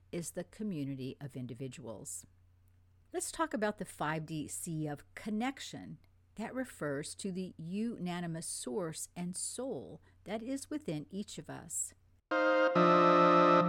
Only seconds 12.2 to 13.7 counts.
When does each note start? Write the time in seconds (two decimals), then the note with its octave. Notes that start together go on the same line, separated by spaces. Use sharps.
12.31 D#4 C5 F5
12.75 F3 D4 D#5 E5